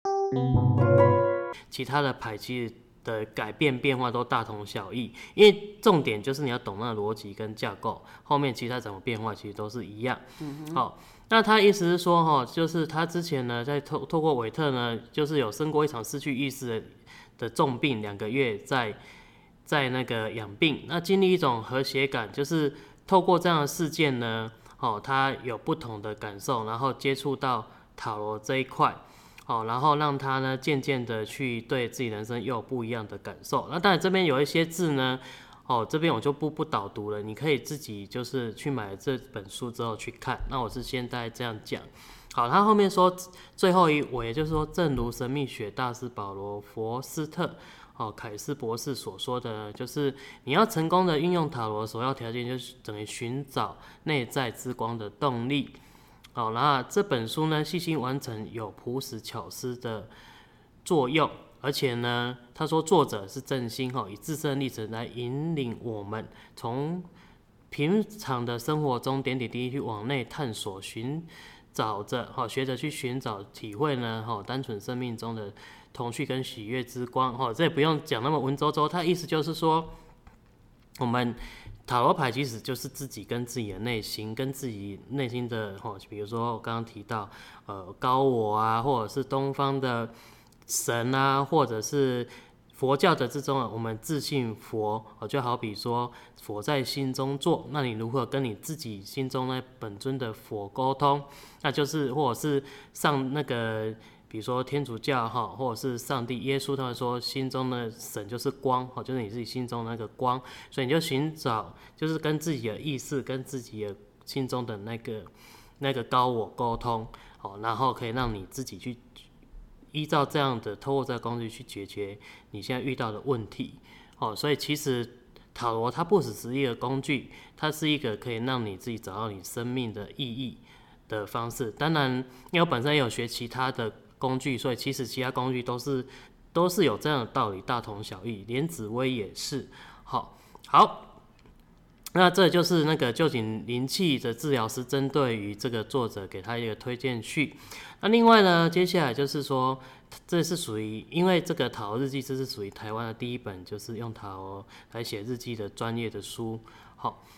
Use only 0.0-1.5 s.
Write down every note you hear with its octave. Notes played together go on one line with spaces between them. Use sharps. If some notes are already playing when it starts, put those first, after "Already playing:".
G4
C3 B3
G#2 B2
F4 B4 C#5
C#5 B5 C6